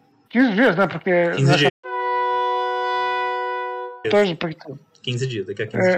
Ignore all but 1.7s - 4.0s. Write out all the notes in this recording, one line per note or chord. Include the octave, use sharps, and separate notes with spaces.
F#4 B4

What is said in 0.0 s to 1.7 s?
15 dias, né? Porque 15 não é dias.